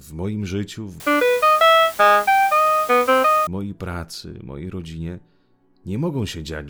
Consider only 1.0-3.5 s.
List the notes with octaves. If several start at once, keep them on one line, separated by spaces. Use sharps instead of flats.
D4
B4
D#5
E5
G#3
G5
D#5
B3
C4
D#5